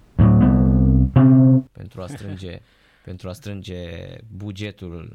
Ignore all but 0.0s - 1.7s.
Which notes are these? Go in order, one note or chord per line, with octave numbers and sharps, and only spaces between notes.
D2 A2 F#3
C2 G3 B3
C3 C4 C#4